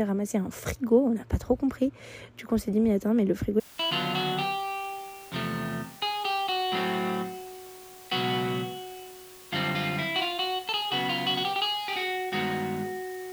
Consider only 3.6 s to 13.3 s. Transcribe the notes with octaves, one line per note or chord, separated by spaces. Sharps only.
E4
D#2 D3 F#3 B3 D4 F4
F#4
G4
E2 C3 F3 A3
G#4
G4
F#4
A2 F#3 A3 C4
C#2 B2 F#3 B3 F#4
F#2 D3 G3 C4 F4
F4
E4
F#4
F4
F#4
A4
G#4
C#3 F#3 B3 F#4
F4
F#4
F#4
G4
G4
G#4
G4
F#4
G2 D#3 G#3 B3 F#4